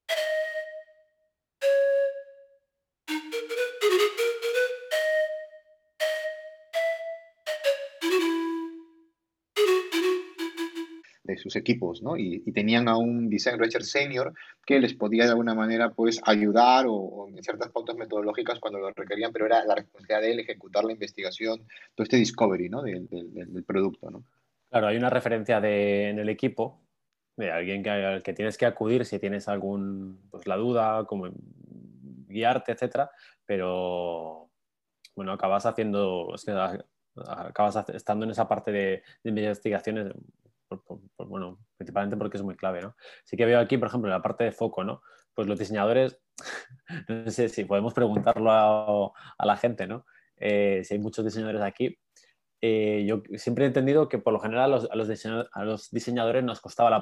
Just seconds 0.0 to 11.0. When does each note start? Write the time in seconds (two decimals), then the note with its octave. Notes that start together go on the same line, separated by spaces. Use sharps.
0.09 E5
0.16 D#5
1.62 C#5
3.08 D#4
3.32 A#4
3.49 A#4
3.56 B4
3.81 G#4
3.90 F#4
3.98 G#4
4.18 A#4
4.42 A#4
4.54 B4
4.91 D#5
6.00 D#5
6.74 E5
7.47 D#5
7.64 C#5
8.02 E4
8.11 F#4
8.20 E4
9.56 G#4
9.66 F#4
9.92 E4
10.02 F#4
10.39 E4
10.57 E4
10.76 E4